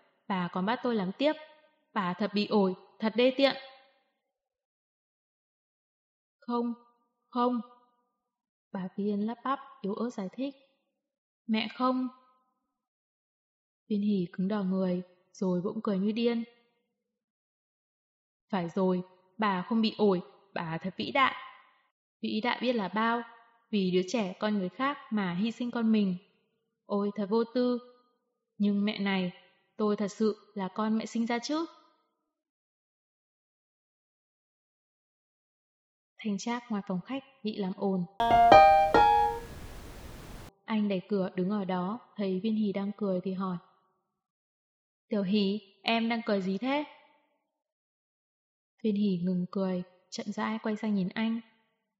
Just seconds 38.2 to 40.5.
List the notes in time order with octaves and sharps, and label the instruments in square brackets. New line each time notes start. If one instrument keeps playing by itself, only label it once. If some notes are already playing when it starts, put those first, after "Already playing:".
Already playing: [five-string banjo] A#3
[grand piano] F5
[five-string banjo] D#5 [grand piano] G5
[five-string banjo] A#4 [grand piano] G#5